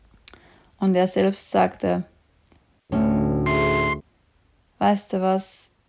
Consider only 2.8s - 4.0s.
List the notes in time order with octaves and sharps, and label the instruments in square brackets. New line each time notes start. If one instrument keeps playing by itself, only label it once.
[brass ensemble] D2 [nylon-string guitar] A2 C#4 [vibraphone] A3
[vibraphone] G#4 E5 [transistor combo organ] C6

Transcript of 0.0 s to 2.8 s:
Und er selbst sagte,